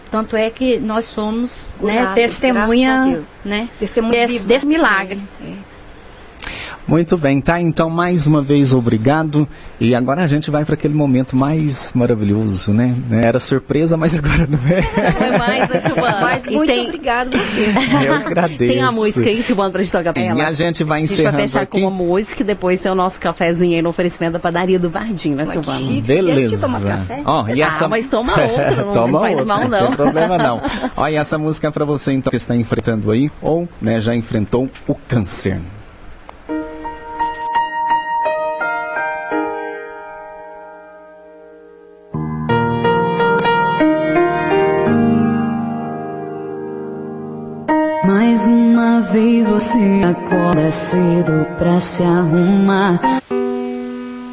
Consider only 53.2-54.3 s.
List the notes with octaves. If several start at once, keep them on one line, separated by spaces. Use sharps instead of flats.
B3 G4